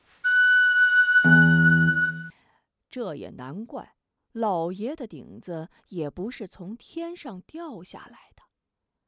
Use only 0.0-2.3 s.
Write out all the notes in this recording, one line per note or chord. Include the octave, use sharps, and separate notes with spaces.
F#6
E2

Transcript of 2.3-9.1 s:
这也难怪，老爷的顶子也不是从天上掉下来的。